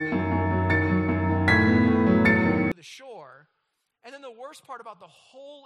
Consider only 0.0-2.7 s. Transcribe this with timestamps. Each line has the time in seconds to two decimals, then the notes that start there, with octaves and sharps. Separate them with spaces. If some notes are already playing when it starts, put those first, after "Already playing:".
Already playing: D#3 A6 C#7
0.12 F#2
0.31 F#2
0.51 F#3
0.70 D#3 A6 C#7
0.90 F#3
1.08 F#2
1.29 D#3
1.48 A2 G#6 B6
1.67 B3
1.87 A2
2.07 F#3
2.25 E2 A6 C#7
2.45 D#3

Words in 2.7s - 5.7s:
the shore. And then the worst part about the whole